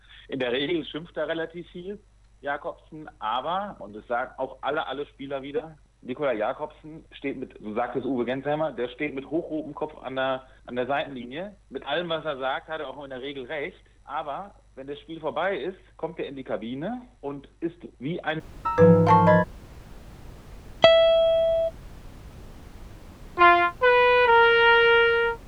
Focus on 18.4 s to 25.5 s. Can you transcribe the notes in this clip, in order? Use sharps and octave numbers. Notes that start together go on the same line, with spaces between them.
A#5 E6
G#2 E3 F3 B4
A#4 C5 F5 A5 C6 C#6
D#5 B5 G#6 A6
E5
F4
B4
A#4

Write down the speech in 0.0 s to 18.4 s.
in der Regel schimpft er relativ viel Jakobsen, aber, und das sagen auch alle, alle Spieler wieder, Nikola Jakobsen steht mit, so sagt es Uwe Gensheimer, der steht mit hochrotem Kopf an der, an der Seitenlinie. Mit allem, was er sagt, hat er auch in der Regel recht. Aber wenn das Spiel vorbei ist, kommt er in die Kabine und ist wie ein